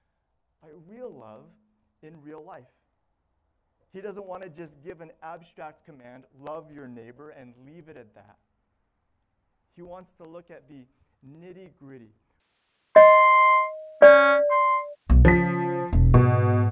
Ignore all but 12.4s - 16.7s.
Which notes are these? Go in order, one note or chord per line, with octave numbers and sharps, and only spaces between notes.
D#5 C6
C#4 D5
C6
B1
C#3 F3 B6
E1
G#2 B2